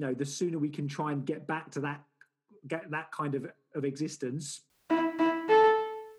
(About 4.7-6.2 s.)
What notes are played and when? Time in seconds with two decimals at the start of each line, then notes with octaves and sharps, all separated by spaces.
4.90 E4
5.19 E4
5.49 A4